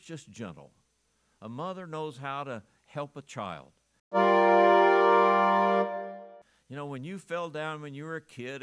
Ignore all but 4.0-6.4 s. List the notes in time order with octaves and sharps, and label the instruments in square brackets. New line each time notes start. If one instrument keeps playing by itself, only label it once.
[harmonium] G3 F4 A#4 D5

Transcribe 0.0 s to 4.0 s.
just gentle. A mother knows how to help a child.